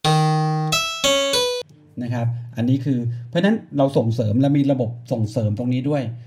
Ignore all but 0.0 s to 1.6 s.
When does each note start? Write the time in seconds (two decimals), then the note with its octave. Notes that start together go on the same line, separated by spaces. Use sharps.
0.05 D#3
0.72 E5
1.04 C#4
1.33 B4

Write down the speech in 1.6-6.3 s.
นะครับ อันนี้คือเพราะฉะนั้นเราส่งเสริมและมีระบบส่งเสริมตรงนี้ด้วย